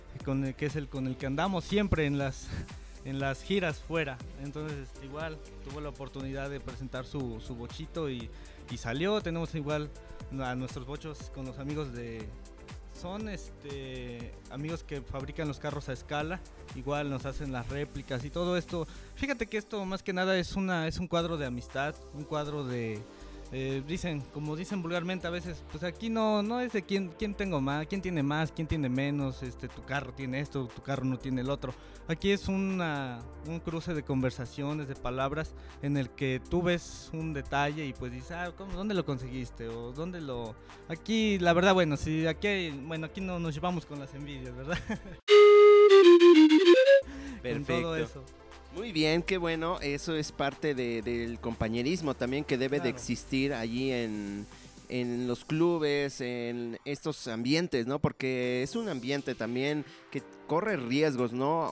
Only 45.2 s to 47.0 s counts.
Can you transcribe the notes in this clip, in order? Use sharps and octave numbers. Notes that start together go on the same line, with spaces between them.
G#4
G4
F4
F4
D#4
D#4
G4
F4
C5
C#5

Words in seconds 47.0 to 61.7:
Perfecto. todo eso. Muy bien, qué bueno, eso es parte del compañerismo también que debe de existir allí en en los clubes, en estos ambientes, ¿no? Porque es un ambiente también que corre riesgos, ¿no?